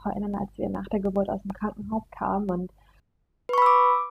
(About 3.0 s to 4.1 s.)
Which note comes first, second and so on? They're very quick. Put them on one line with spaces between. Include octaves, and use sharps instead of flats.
B4 C#6 B5 E6 D6